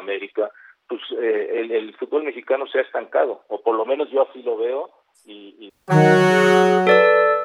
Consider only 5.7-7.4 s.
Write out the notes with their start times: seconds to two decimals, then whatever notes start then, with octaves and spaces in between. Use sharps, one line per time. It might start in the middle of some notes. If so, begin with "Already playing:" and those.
5.90 D#3 F#3 F#4
6.29 G#4
6.87 A4 B4 D5 E6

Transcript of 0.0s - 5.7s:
América, pues eh, el, fútbol mexicano se ha estancado, o por lo menos yo así lo veo, y,